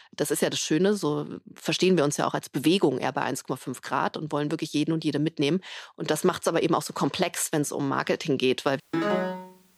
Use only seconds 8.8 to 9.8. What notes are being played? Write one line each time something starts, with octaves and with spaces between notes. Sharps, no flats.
E3
G#3
F#3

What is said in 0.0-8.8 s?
Das ist ja das Schöne, so verstehen wir uns ja auch als Bewegung eher bei 1,5 Grad und wollen wirklich jeden und jede mitnehmen. Und das macht es aber eben auch so komplex, wenn es um Marketing geht, weil